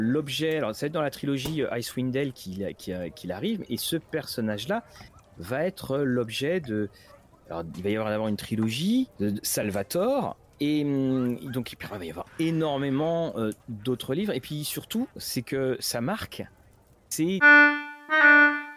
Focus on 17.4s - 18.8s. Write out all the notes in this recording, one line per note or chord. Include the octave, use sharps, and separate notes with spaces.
D4
D#4
D4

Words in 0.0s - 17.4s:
l'objet, alors ça va être dans la trilogie Icewind Dale qu'il arrive, et ce personnage-là va être l'objet de, alors il va y avoir d'abord une trilogie de Salvatore, et hum, donc il va y avoir énormément euh, d'autres livres. Et puis surtout, c'est que sa marque, c'est